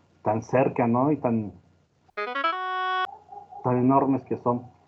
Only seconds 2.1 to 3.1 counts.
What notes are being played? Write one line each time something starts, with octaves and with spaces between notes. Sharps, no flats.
G#3
B3
C#4
E4
F#4